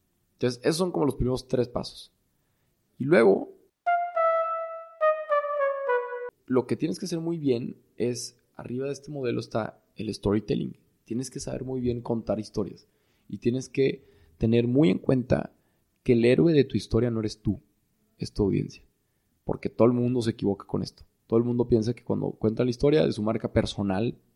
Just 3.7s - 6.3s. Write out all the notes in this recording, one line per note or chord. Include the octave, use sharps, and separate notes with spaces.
F5
E5
D#5
D5
C#5
B4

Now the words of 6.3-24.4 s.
lo que tienes que hacer muy bien es, arriba de este modelo está el storytelling. Tienes que saber muy bien contar historias. Y tienes que tener muy en cuenta que el héroe de tu historia no eres tú, es tu audiencia. Porque todo el mundo se equivoca con esto. Todo el mundo piensa que cuando cuenta la historia de su marca personal,